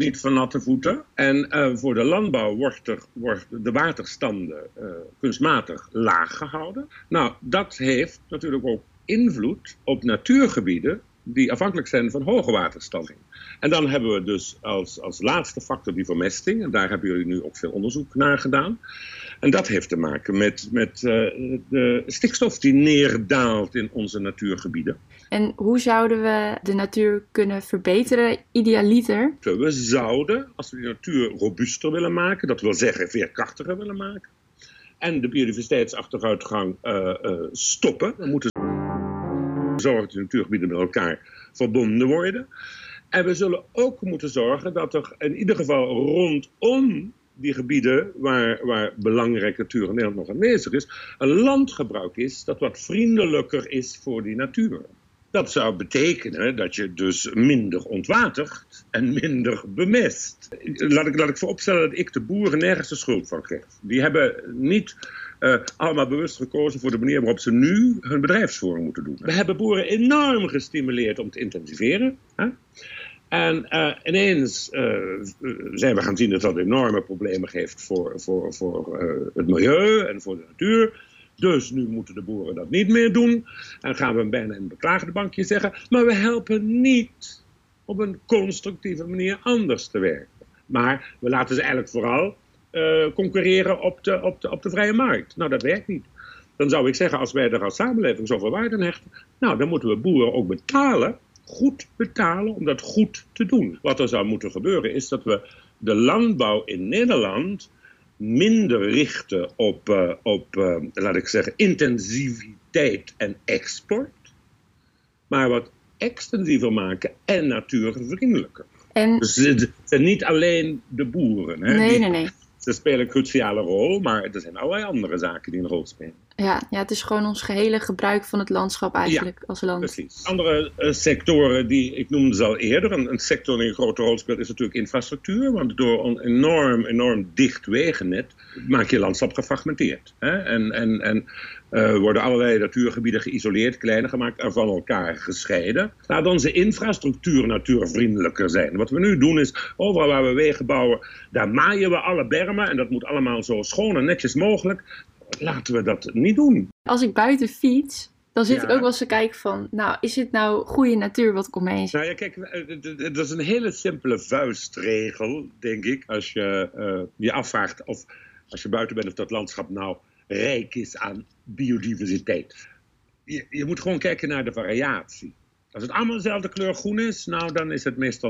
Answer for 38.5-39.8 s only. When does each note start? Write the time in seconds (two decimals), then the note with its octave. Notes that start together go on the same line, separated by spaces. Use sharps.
38.56 F2 D3 G3 D4
38.89 F2 D3 G3 D4
39.22 D3 F3 C#4
39.55 D3 F3 C#4